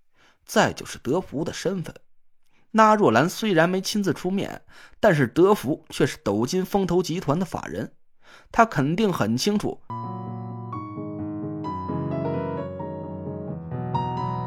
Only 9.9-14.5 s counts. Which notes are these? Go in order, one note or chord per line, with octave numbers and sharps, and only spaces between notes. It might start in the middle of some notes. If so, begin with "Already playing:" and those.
Already playing: A#2 B5
F#3
A#2
F#3
G#2 C#6
D#3 G#3
G#2
D#3 G#3
F#2 B5
C#3 E3 G#3
F#2 E5
A#4
C#3 E3 G#3 B4
F#2 C#5
D#3 G#3 A#5
F#2
D#3 G#3
E2
B2 F#3
E2 A#5
B2 F#3 B5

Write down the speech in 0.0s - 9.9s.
再就是德福的身份，纳若兰虽然没亲自出面，但是德福却是斗金风投集团的法人，他肯定很清楚。